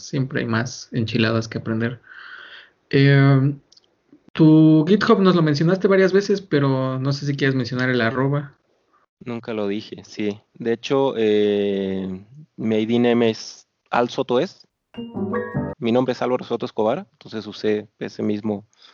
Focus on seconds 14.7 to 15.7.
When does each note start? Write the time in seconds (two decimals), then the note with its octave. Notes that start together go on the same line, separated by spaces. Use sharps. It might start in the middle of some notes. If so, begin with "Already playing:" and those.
14.94 A#3 F7
15.14 G#2 G3 F#4
15.31 A3 B4 C#6 G#6 A#6
15.54 E2 D3 G3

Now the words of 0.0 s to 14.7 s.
Siempre hay más enchiladas que aprender. Eh, tu GitHub nos lo mencionaste varias veces, pero no sé si quieres mencionar el arroba. Nunca lo dije, sí. De hecho, eh, mi name es Al Soto es.